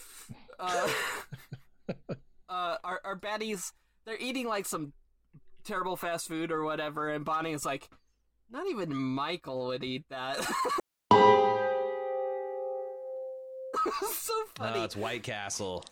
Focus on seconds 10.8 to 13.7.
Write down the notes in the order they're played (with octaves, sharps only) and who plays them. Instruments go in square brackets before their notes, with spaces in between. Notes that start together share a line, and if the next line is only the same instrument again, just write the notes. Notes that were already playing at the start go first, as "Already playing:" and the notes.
[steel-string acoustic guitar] G4 G#4 [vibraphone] C5 [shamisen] B5